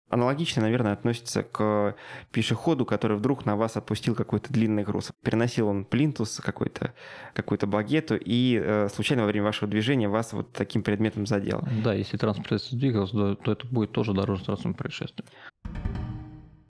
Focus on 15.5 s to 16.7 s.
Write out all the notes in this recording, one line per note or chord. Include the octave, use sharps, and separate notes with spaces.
E3
D3
C3
D#3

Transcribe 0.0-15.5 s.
Аналогично, наверное, относится к пешеходу, который вдруг на вас отпустил какой-то длинный груз. Переносил он плинтус, какой-то какую багету, и э, случайно во время вашего движения вас вот таким предметом задел. Да, если транспорт двигался, то это будет тоже дорожно-транспортное происшествие.